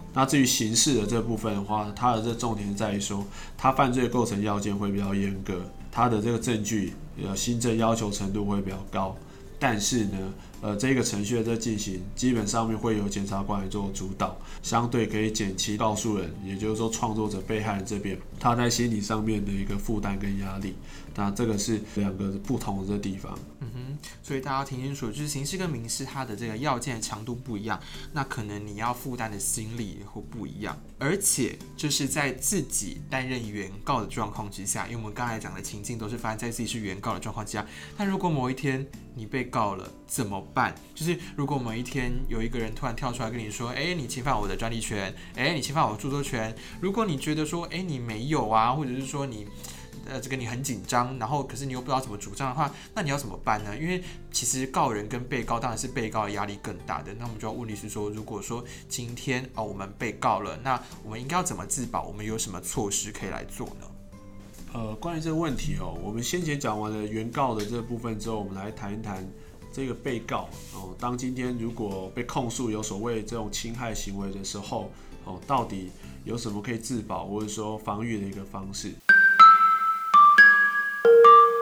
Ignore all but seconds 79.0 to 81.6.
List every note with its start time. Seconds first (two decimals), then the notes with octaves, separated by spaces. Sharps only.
79.09 G6
79.40 E6
80.14 D6
80.38 G#6
81.05 A#4
81.24 D6